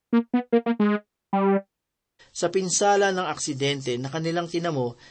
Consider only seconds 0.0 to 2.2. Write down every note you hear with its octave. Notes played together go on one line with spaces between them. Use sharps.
A#3
B3
A#3
A#3
G#3
G3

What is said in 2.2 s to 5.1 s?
sa pinsala ng aksidente na kanilang tinamo